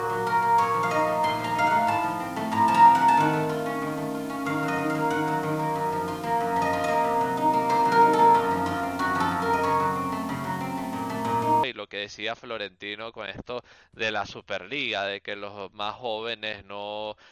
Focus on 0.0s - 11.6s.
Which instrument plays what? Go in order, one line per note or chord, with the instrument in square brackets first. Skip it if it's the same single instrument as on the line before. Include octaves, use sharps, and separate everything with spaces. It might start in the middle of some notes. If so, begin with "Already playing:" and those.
Already playing: [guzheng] A#2 A#3 F#4
F#3
A#2 A#4
A#3
A#2 C#5
F3
F5
D#4 D#5
A3
A#2 C6
F3
A#5
D#4 F5
A3 F#5
A2 A5
F3
C4
A3
A2 A#5
F3 A5
A#5
C4
F#5
A3
A5
D#3 F#5
A3
F4
C#4
D#3
A3
F4
C#4
D#3 F5
F#3
D#5
D#3
F5
A#3
D#3 F#5
F#3
D#3
A#3
F#2
F3
F4
A#3
F#2
F3
D#5
F4
A#3 D#5
C3
F#3
D#4
A#3
C3 C5
F#3
A#4
D#4
A4
A#3
F#2 F4
F3
F#2 F4
C4
F#2 F#4
F3
A4
F#2
A#4
C4
D#5
C#3 C#5
F#3
C4
A3
C#3
F#3
C4
A3
A#2
A3
A#2
D#4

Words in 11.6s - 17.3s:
Y lo que decía Florentino con esto de la Superliga, de que los más jóvenes no,